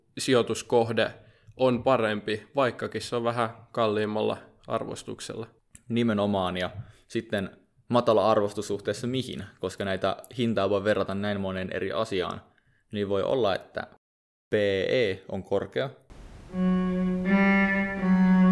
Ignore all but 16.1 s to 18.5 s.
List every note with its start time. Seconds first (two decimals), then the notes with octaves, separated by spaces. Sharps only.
16.52 F#3
17.26 G3
17.98 F#3